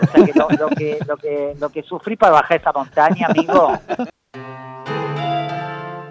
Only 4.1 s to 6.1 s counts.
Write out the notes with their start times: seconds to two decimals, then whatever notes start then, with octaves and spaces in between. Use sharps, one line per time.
4.34 C3
4.86 D3 E3 A3 C4 G#4
5.16 E4 F5
5.49 F3 E6 A6